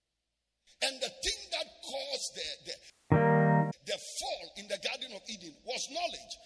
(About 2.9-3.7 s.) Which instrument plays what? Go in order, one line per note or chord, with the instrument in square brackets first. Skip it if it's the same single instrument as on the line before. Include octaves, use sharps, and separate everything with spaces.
[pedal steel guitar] D#3 G3 A#3